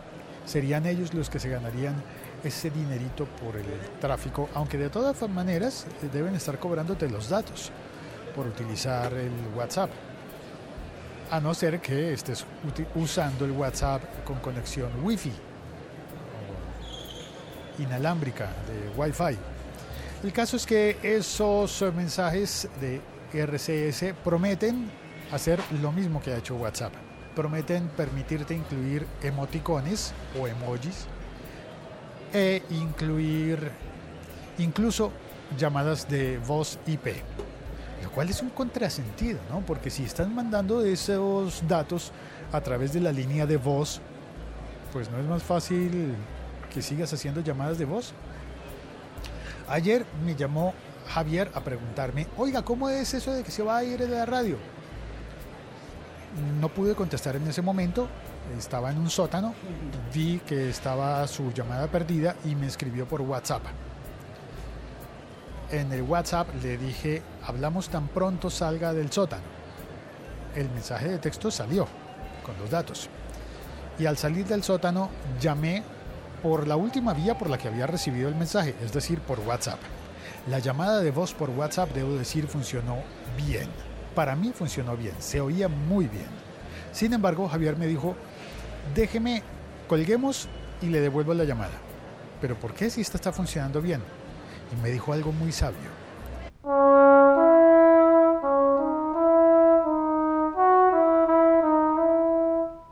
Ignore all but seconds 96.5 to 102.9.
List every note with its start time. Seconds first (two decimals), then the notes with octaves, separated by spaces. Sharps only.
96.67 C#4
97.37 E4
98.43 C#4
98.79 D#4
99.14 E4
99.85 D#4
100.56 F#4
100.91 E4
101.27 E4
101.63 D#4
101.98 E4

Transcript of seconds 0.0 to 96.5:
Serían ellos los que se ganarían ese dinerito por el tráfico, aunque de todas maneras deben estar cobrándote los datos por utilizar el WhatsApp. A no ser que estés usando el WhatsApp con conexión Wi-Fi inalámbrica de Wi-Fi. El caso es que esos mensajes de RCS prometen hacer lo mismo que ha hecho WhatsApp. Prometen permitirte incluir emoticones o emojis e incluir incluso llamadas de voz IP. Lo cual es un contrasentido, ¿no? Porque si están mandando esos datos a través de la línea de voz, pues no es más fácil que sigas haciendo llamadas de voz. Ayer me llamó Javier a preguntarme, oiga, ¿cómo es eso de que se va a ir de la radio? No pude contestar en ese momento, estaba en un sótano, vi que estaba su llamada perdida y me escribió por WhatsApp. En el WhatsApp le dije, hablamos tan pronto salga del sótano. El mensaje de texto salió con los datos. Y al salir del sótano llamé por la última vía por la que había recibido el mensaje, es decir, por WhatsApp. La llamada de voz por WhatsApp, debo decir, funcionó bien. Para mí funcionó bien, se oía muy bien. Sin embargo, Javier me dijo, déjeme, colguemos y le devuelvo la llamada. Pero ¿por qué si esta está funcionando bien? Y me dijo algo muy sabio.